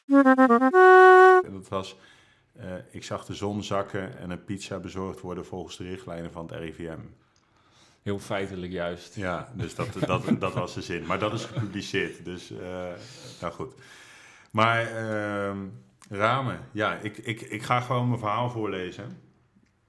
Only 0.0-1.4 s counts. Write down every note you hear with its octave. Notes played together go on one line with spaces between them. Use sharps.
C#4
C4
C4
A#3
C4
F#4